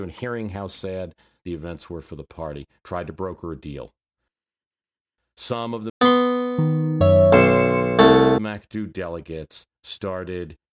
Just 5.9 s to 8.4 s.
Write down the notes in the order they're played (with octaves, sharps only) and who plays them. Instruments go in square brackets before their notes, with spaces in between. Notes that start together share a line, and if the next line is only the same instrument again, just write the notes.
[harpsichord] B3 C6
[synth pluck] D#3
F#2 C#5 E5
[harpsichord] B1 [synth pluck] C6 C#7 E7
[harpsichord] C2 A3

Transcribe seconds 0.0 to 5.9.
and hearing how sad the events were for the party, tried to broker a deal. Some of the